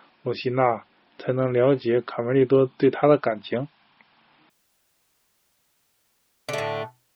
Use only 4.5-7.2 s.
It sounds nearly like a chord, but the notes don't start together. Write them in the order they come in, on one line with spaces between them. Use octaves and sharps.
D3 A3 A2